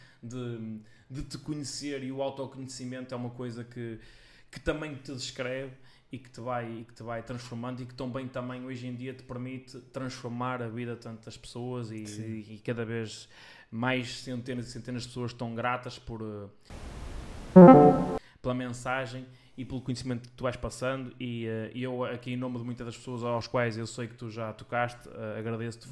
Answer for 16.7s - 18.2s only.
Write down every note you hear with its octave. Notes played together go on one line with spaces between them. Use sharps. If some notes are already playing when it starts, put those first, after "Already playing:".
F#3
F3
C4
D3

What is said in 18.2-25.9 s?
pela mensagem e pelo conhecimento que tu vais passando e, e eu aqui em nome de muitas das pessoas aos quais eu sei que tu já tocaste eh, agradeço-te de